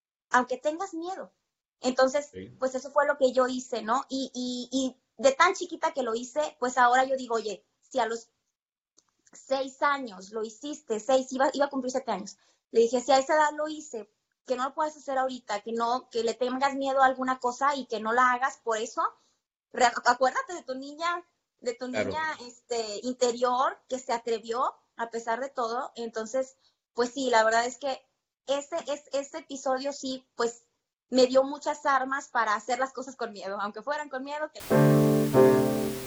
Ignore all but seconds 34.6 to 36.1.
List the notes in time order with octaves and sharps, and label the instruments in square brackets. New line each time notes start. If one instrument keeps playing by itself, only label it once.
[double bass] D3 [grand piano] A3 D4 G4 C5
[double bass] C3 [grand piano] A3 D4 G4 C5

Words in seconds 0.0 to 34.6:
aunque tengas miedo. Entonces, pues eso fue lo que yo hice, ¿no? Y, y, y de tan chiquita que lo hice, pues ahora yo digo, oye, si a los seis años lo hiciste, seis, iba, iba a cumplir siete años, le dije, si a esa edad lo hice, que no lo puedes hacer ahorita, que no, que le tengas miedo a alguna cosa y que no la hagas por eso, acuérdate de tu niña, de tu niña este, interior que se atrevió a pesar de todo. Entonces, pues sí, la verdad es que ese, es, ese episodio sí, pues me dio muchas armas para hacer las cosas con miedo, aunque fueran con miedo, que